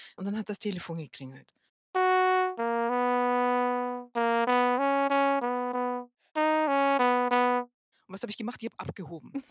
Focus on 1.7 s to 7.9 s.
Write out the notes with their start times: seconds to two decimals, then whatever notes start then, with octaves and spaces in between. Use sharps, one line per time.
1.95 F#4
2.58 A#3
2.89 B3
4.16 A#3
4.47 B3
4.79 C#4
5.10 C#4
5.41 B3
5.73 B3
6.36 D#4
6.68 C#4
6.99 B3
7.31 B3